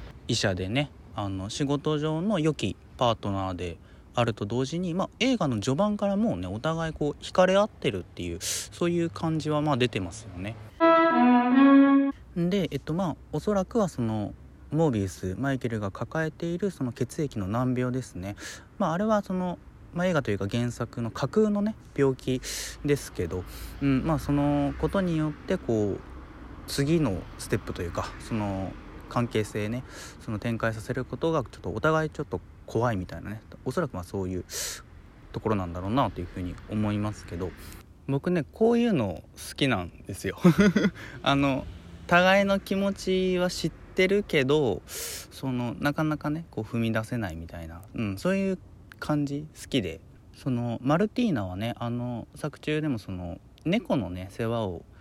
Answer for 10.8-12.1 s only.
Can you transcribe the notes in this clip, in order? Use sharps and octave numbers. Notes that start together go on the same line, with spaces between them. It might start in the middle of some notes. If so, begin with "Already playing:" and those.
Already playing: E4
B3
C#4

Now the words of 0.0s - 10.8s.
医者でね、あの、仕事上の良きパートナーであると同時に、まあ、映画の序盤からもうねお互いこう惹かれ合ってるっていうそういう感じはまあ出てますよね。